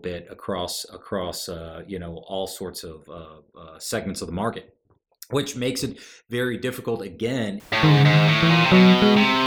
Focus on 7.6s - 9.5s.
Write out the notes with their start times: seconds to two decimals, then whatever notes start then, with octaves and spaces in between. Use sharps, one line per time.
7.73 A2
7.83 G#2 D#3
7.90 D3
7.97 C#3
8.04 G#2 D3
8.12 D#3
8.28 A2
8.43 E3
8.49 A#2
8.64 C3
8.72 B2 F#3
9.02 G#3
9.17 C3